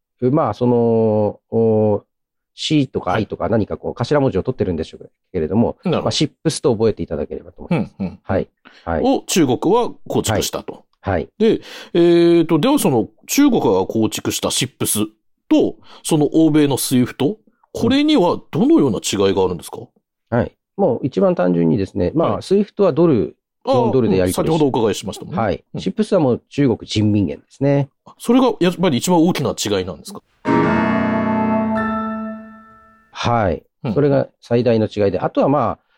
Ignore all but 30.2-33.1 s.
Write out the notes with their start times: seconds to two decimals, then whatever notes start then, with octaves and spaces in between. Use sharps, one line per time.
30.45 A#2 E3 G#3 A#5
30.63 F#2 B2 A3
31.76 E6 A6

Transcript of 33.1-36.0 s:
はいうん。それが最大の違いで、あとはま